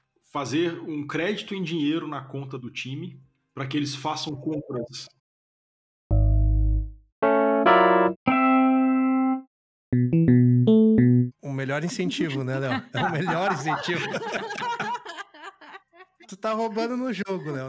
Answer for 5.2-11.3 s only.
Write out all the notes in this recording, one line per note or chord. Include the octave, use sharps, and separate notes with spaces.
G#1
A3 C#4
F#3 E4 F4 A#4 D5 E5
C4 E5
B2
E3
B2
A3
B2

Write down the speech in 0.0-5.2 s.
fazer um crédito em dinheiro na conta do time para que eles façam compras.